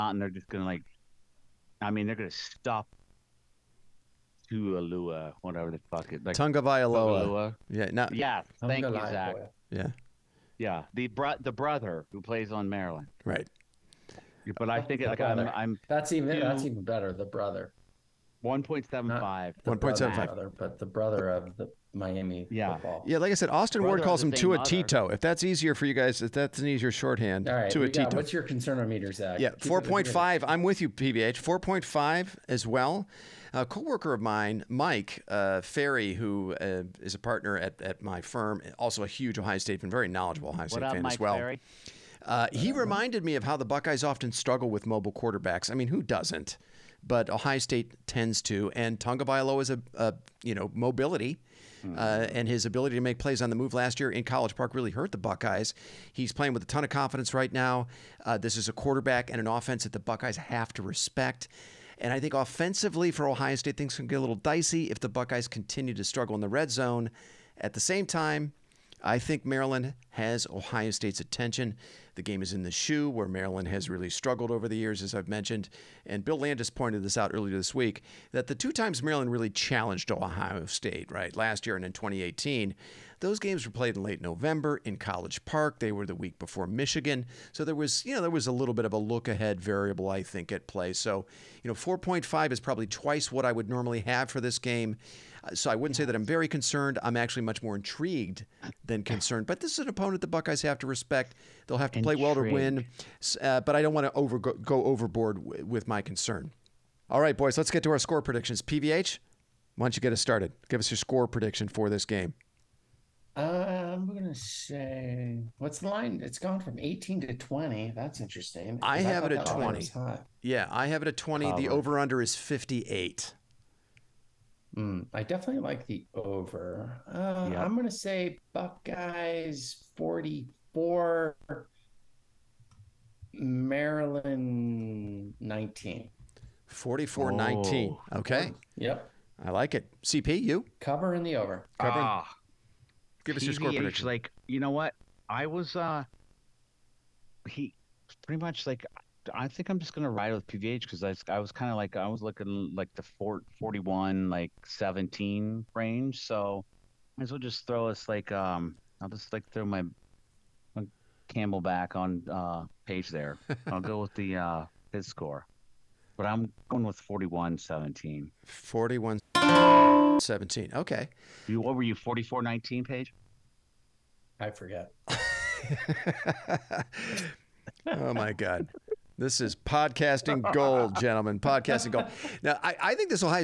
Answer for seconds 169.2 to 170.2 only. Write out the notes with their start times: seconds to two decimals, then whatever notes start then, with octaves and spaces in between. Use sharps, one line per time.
169.35 F4
169.42 D4
169.48 F3
169.55 E4